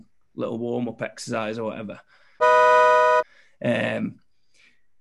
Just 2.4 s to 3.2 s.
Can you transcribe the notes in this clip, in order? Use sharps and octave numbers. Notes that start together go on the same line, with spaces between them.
B4 D#5